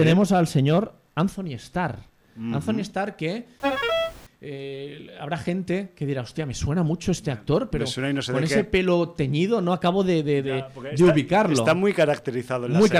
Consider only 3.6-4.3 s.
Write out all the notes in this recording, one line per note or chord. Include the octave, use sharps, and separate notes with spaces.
C#4
C4
C#5
A#4
E5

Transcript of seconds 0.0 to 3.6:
tenemos al señor Anthony Starr. Anthony Starr que